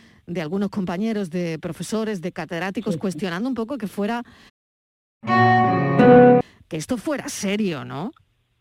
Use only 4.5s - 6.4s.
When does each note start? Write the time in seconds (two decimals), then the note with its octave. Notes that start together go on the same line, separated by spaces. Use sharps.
5.24 A#2 F#4
5.64 C#3 F3
5.99 B3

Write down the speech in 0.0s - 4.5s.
de algunos compañeros, de profesores, de catedráticos, cuestionando un poco que fuera,